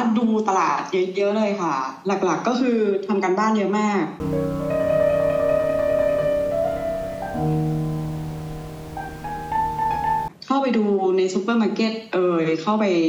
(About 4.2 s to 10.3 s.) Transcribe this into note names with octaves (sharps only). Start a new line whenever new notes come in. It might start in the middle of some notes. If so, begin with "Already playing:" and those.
Already playing: F#2 D#3
C#5
D5
D#5
D5
D#5
D5
D#5
D5
D#5
D5
D#5
D5
D#5
D5
D#5
D5
D#5
D5
E5
F5
E5
G5
D#2 D#3 F#5
G5
G#5
A5
A5
G#5
A5